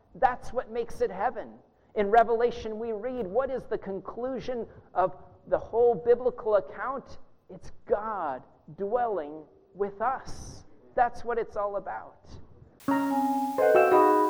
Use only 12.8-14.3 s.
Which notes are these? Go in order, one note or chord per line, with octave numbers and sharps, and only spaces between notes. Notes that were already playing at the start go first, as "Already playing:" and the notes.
C#4 A#5
C4 G#5
A4 B4 C5 D#5 F#5
F#4 F5 G5 E6
D#4 F#4 G#4 D#5 B5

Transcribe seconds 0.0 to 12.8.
That's what makes it heaven. In Revelation, we read what is the conclusion of the whole biblical account? It's God dwelling with us. That's what it's all about.